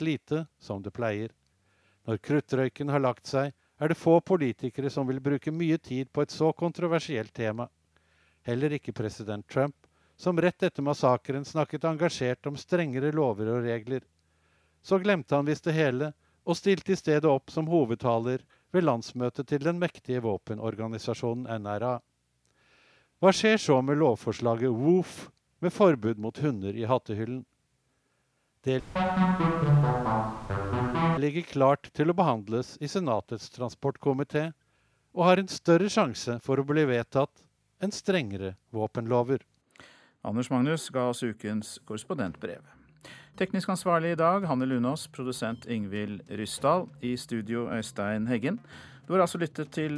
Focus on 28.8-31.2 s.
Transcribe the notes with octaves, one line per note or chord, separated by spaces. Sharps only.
F#3
F#3
E3
D3
B2
A2
G2
B2
E3